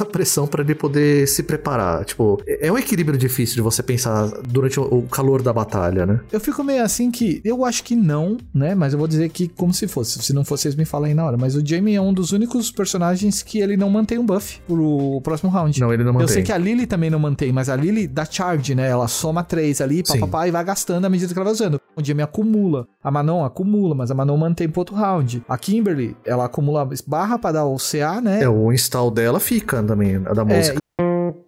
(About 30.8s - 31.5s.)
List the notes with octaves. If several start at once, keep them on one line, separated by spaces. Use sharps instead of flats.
F3